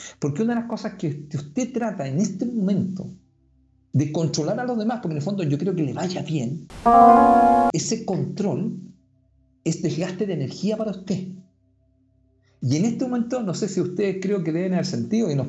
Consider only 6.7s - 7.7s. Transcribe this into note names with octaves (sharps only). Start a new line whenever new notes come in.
A#3
C4
B3
F4
C#4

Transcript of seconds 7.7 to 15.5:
ese control es desgaste de energía para usted. Y en este momento, no sé si ustedes creo que deben haber sentido y nos